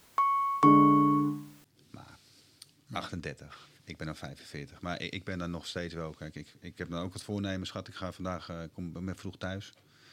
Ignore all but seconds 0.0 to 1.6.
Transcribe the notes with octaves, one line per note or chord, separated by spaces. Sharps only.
C#6
D3 G#3 D4 C#6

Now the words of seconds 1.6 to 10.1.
Maar 38. Ik ben dan 45. Maar ik, ik, ben dan nog steeds wel. Kijk, ik, ik heb dan ook wat voornemen, schat. Ik ga vandaag uh, kom met vroeg thuis.